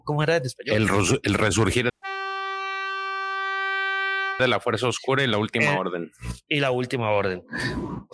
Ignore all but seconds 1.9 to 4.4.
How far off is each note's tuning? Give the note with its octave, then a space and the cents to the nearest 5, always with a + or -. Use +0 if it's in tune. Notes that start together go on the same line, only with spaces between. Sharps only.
G4 -20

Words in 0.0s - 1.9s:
cómo era en español? el, res- el resurgir